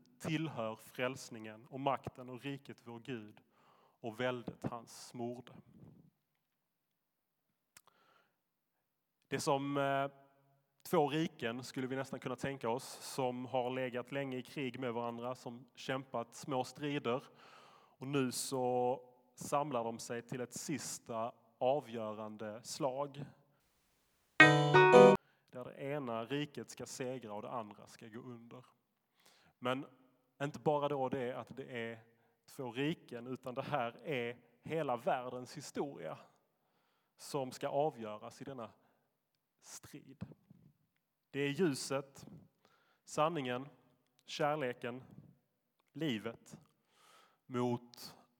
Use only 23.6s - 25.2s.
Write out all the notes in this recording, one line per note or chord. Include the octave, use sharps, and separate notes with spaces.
D3 D#4 A4 B4
F#4 A#5 D#6
D#3 G3 A#3 B3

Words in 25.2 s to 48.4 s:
där det ena riket ska segra och det andra ska gå under. Men inte bara då det att det är två riken utan det här är hela världens historia som ska avgöras i denna strid. Det är ljuset, sanningen, kärleken, livet mot